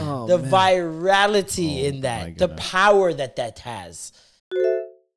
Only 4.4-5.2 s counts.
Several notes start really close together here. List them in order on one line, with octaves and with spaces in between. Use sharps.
F#4 C5 A4 E5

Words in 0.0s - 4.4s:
Oh, the virality Oh, in that, the power that that has,